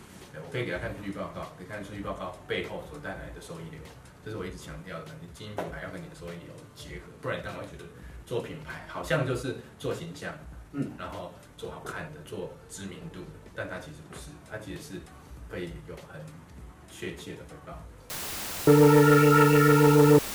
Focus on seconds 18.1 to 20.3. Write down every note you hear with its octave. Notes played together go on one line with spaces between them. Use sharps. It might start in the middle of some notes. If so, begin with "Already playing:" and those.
D3 A4 A#4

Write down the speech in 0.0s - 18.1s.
对，我可以给他看数据报告，可以看数据报告背后所带来的收益流。这是我一直强调的，你经营品牌要跟你的收益流结合，不然你当然会觉得做品牌好像就是做形象，嗯，然后做好看的，做知名度的，但它其实不是，它其实是可以有很确切的回报。